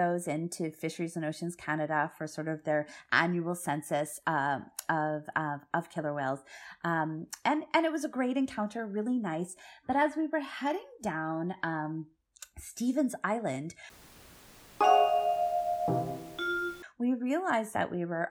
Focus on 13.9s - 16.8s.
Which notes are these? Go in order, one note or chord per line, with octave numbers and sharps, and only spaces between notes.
G#4 C#5 D#5 F5 F#5
C3 E3
F4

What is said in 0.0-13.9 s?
those into Fisheries and Oceans Canada for sort of their annual census uh, of, of, of killer whales. Um, and, and it was a great encounter, really nice. But as we were heading down, um, Stephens Island,